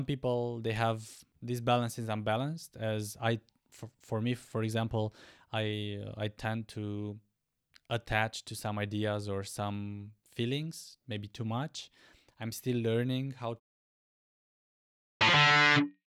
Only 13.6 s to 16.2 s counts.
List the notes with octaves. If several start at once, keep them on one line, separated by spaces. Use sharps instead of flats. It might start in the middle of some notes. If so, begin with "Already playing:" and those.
A2
F3
D3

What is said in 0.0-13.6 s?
people they have this balance is unbalanced as i for, for me for example i i tend to attach to some ideas or some feelings maybe too much. I'm still learning how